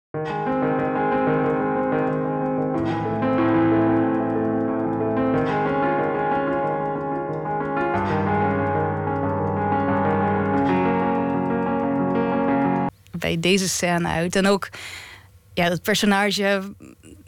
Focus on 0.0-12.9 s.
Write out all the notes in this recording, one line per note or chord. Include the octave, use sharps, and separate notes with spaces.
D#3
G#3
C4
D#3
D#3
G#3
C4
D#3
D#3
G#3
C4
D#3
D#3
G#3
C4
D#3
A2
E3
A3
C4
A2
E3
A3
C4
A2
E3
A3
C4
A2
E3
A3
C4
D#3
G#3
C#4
F4
D#3
G#3
C#4
F4
D#3
G#3
C#4
F4
D#3
G#3
C#4
F4
G2
D#3
G#3
C#4
G2
D#3
G#3
C#4
G2
D#3
G#3
C#4
G2
D#3
G#3
C#4
C#3
F#3
A#3
C#4
C#3
F#3
A#3
C#4
C#3
F#3
A#3
C#4
C#3
F#3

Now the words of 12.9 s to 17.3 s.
bij deze scène uit. En ook ja, dat personage